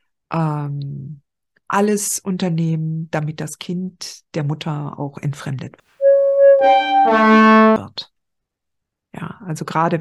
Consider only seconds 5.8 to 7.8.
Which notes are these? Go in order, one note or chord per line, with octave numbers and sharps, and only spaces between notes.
C#5
D4 G5
A3